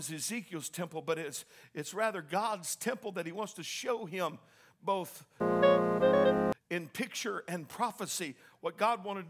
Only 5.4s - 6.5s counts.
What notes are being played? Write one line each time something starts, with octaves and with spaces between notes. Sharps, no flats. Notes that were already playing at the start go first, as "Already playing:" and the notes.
Already playing: A#2 F3 G#3
C#5
G#2 F3 G#3 C4 C5
C#5
C5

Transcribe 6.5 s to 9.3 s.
in picture and prophecy what God wanted